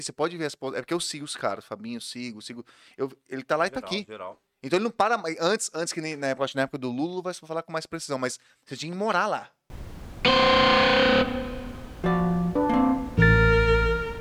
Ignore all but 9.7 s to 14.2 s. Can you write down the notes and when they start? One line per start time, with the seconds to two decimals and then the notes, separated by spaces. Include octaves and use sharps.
10.26 B3 C5
12.04 F3 F#4 D5
12.55 D4 B4
12.69 A#3 C4
13.18 A1 A#4 A6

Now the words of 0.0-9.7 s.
Você pode ver as pontes. É porque eu sigo os caras, Fabinho, eu sigo, sigo. Eu, ele tá lá e tá Geral, aqui. Geral. Então ele não para mais. Antes, antes que nem na época, na época do Lula, vai falar com mais precisão, mas você tinha que morar lá.